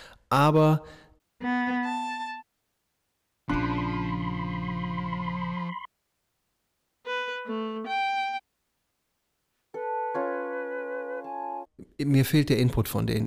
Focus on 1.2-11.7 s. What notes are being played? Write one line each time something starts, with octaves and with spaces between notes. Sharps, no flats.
B3
A5
A#1 C#3 F3 D4 B5 C6
B4
A3
G5
A4 B4
C#4 F4 C#5
G#5 A5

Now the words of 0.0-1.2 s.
Aber